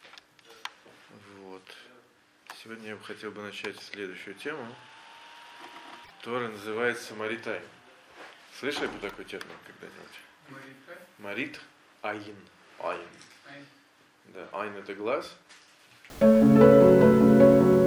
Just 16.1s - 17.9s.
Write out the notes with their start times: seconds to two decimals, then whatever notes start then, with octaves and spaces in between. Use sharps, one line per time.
16.21 A3 C#5
16.42 C#3
16.55 A4
16.61 C#4 B4
16.80 F#3
17.01 A3 B4
17.21 C#3
17.40 C#4 C#5
17.60 F#3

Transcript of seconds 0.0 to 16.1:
Вот. Сегодня я бы хотел бы начать следующую тему, которая называется Маритайм. Слышали бы такой термин когда-нибудь? Марит Айн. Айн. Да, Айн это глаз,